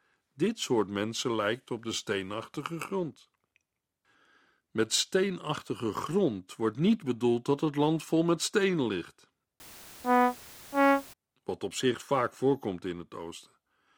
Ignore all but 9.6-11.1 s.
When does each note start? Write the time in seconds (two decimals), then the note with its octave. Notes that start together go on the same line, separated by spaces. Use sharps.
10.07 B3
10.75 C#4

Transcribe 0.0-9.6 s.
Dit soort mensen lijkt op de steenachtige grond. Met steenachtige grond wordt niet bedoeld dat het land vol met stenen ligt,